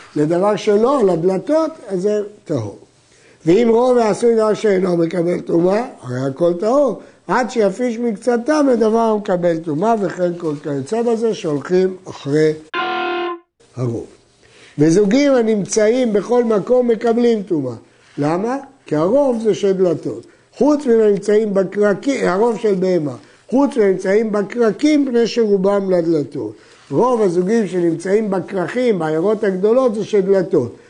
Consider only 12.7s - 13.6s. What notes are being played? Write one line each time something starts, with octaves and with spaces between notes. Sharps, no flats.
F4 F#5